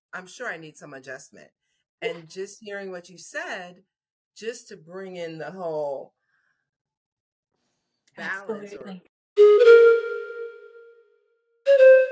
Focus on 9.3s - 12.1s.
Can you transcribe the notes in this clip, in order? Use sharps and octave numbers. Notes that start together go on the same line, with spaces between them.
G#4
B4
A#4
C#5
C5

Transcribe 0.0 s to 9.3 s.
I'm sure I need some adjustment. And just hearing what you said, just to bring in the whole balance or